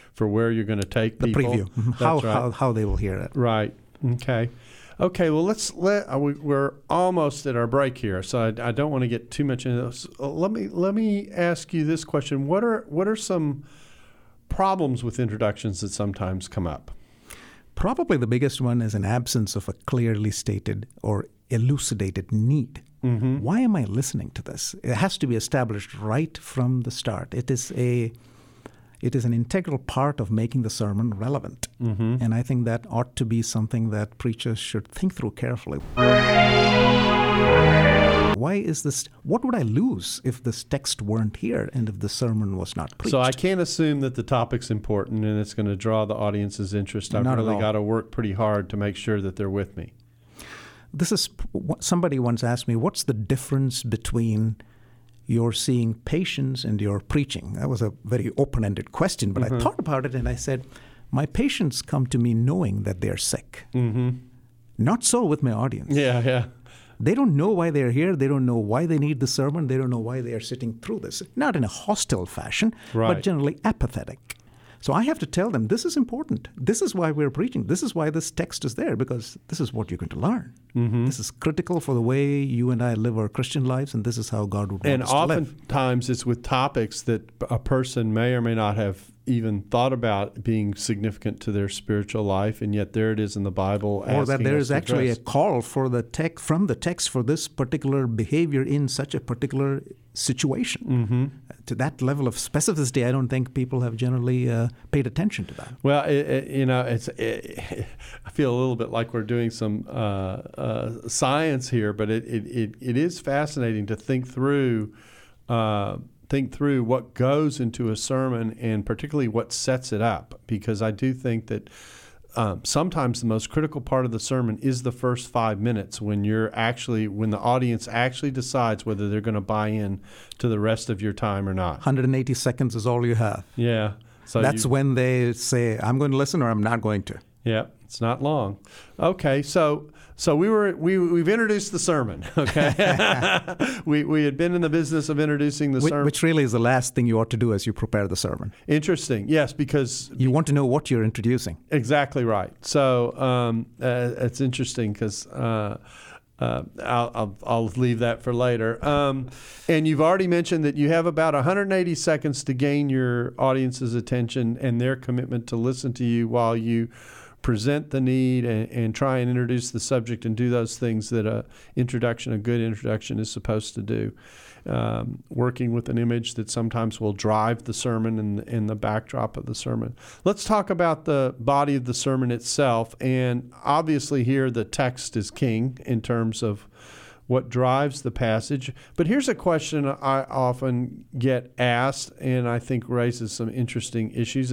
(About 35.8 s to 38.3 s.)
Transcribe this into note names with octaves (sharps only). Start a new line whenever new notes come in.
B2 G#3 D#5
F5
B4
G#4
D#2 D#3 G#3 B4
D5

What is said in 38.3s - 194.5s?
Why is this? What would I lose if this text weren't here and if the sermon was not preached? So I can't assume that the topic's important and it's going to draw the audience's interest. I've not really got to work pretty hard to make sure that they're with me this is somebody once asked me, what's the difference between your seeing patients and your preaching? That was a very open ended question, but mm-hmm. I thought about it and I said, my patients come to me knowing that they're sick. Mm-hmm. Not so with my audience. Yeah, yeah. They don't know why they're here. They don't know why they need the sermon. They don't know why they are sitting through this. Not in a hostile fashion, right. but generally apathetic. So I have to tell them this is important. This is why we're preaching. This is why this text is there because this is what you're going to learn. Mm-hmm. This is critical for the way you and I live our Christian lives, and this is how God would want and us to live. And oftentimes it's with topics that a person may or may not have even thought about being significant to their spiritual life, and yet there it is in the Bible. Or that there is actually a call for the text from the text for this particular behavior in such a particular situation. Mm-hmm. To that level of specificity, I don't think people have generally uh, paid attention to that. Well, it, it, you know, it's. It, I feel a little bit like we're doing some uh, uh, science here, but it, it, it is fascinating to think through uh, think through what goes into a sermon and particularly what sets it up because I do think that um, sometimes the most critical part of the sermon is the first five minutes when you're actually when the audience actually decides whether they're going to buy in to the rest of your time or not. 180 seconds is all you have. Yeah so that's you, when they say i'm going to listen or i'm not going to yeah it's not long. Okay, so so we were we we've introduced the sermon. Okay, we we had been in the business of introducing the which, sermon, which really is the last thing you ought to do as you prepare the sermon. Interesting, yes, because you want to know what you're introducing. Exactly right. So um, uh, it's interesting because. Uh, uh, I'll, I'll, I'll, leave that for later. Um, and you've already mentioned that you have about 180 seconds to gain your audience's attention and their commitment to listen to you while you present the need and, and, try and introduce the subject and do those things that a introduction, a good introduction, is supposed to do. Um, working with an image that sometimes will drive the sermon and, and the backdrop of the sermon. Let's talk about the body of the sermon itself. And obviously, here the text is king in terms of what drives the passage. But here's a question I often get asked, and I think raises some interesting issues,